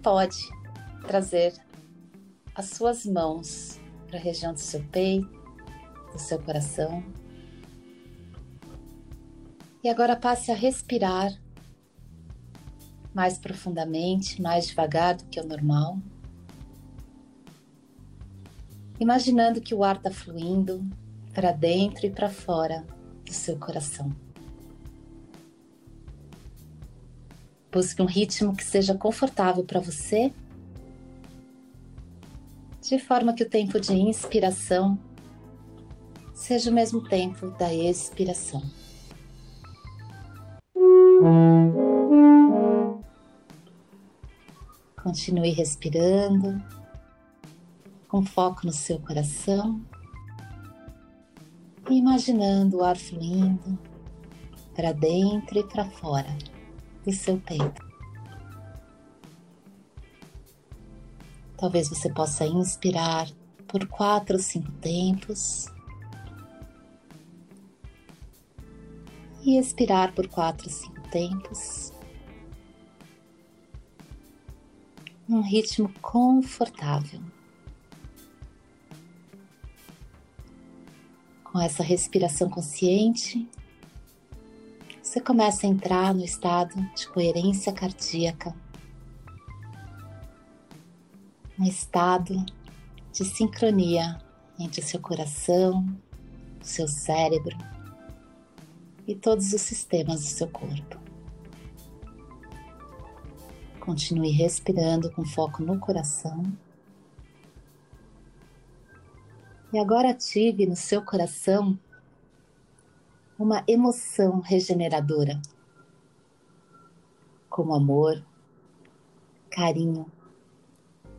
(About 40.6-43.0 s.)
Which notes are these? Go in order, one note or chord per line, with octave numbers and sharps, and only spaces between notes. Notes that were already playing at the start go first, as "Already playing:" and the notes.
F#4
E3
G#3 A#3 C4 G#4 B4 D5
D4
G#3 A#3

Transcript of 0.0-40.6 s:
pode trazer as suas mãos para a região do seu peito, do seu coração. E agora passe a respirar mais profundamente, mais devagar do que o normal. Imaginando que o ar está fluindo para dentro e para fora do seu coração. Busque um ritmo que seja confortável para você de forma que o tempo de inspiração seja o mesmo tempo da expiração.